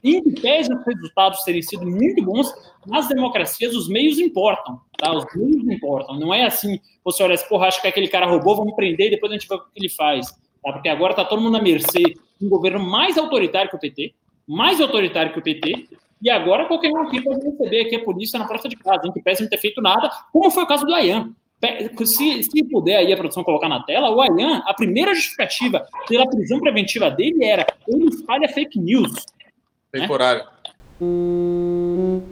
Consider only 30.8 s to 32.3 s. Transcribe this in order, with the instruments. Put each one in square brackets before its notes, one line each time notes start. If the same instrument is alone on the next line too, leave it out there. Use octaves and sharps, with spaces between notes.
[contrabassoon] F3
F#3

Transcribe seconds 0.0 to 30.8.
Em pese os resultados terem sido muito bons, nas democracias os meios importam, tá? Os meios importam. Não é assim, você olha assim, porra, acho que aquele cara roubou, vamos prender e depois a gente vê o que ele faz. Tá? Porque agora está todo mundo à mercê de um governo mais autoritário que o PT, mais autoritário que o PT, e agora qualquer um aqui pode receber aqui a polícia na porta de casa, em que pese não ter feito nada, como foi o caso do Ayan. Se, se puder aí a produção colocar na tela, o Ayan, a primeira justificativa pela prisão preventiva dele era ele espalha fake news. Temporária.